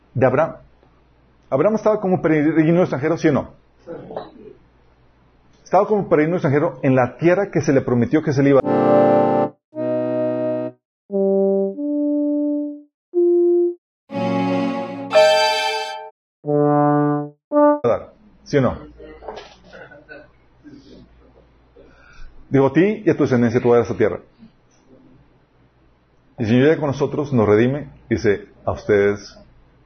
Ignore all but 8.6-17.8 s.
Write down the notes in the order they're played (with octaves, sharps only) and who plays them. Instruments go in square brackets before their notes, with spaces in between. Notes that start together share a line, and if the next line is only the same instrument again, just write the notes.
[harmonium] A#2 D3 G3 C4 D4
B2 D#4
[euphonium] G3
D4
F4
[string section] A#2 F#3 C#4
[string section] A4 G5 G6 [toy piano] D#5 A5 E6
[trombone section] D3
D4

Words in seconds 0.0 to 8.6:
de Abraham. Abraham estaba como peregrino extranjero, ¿sí o no? Estaba como peregrino extranjero en la tierra que se le prometió que se le iba